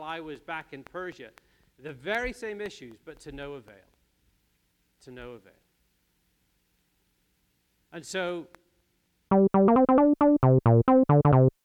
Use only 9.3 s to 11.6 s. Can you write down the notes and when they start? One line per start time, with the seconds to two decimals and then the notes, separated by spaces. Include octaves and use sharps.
9.31 G3
9.54 G3
9.68 A#3
9.76 C4
9.89 C4
9.98 D4
10.21 D4
10.43 C3
10.66 A#2
10.88 C4
11.09 D3
11.25 D3
11.33 C3